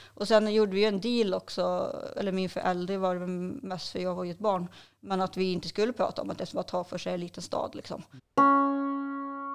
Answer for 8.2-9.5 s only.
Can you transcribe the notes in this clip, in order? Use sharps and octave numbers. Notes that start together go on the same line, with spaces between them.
C#4